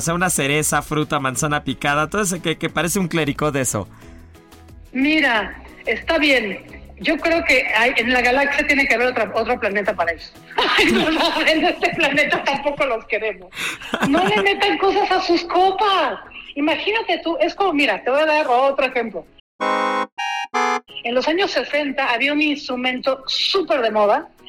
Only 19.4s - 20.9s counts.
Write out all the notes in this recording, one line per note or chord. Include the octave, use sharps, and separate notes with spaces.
G#3 C4 D#4 B4 C5 C#6
G5 G#5 A#5
B3 G#4 A4 C6 D6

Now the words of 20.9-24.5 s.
En los años 60 había un instrumento súper de moda,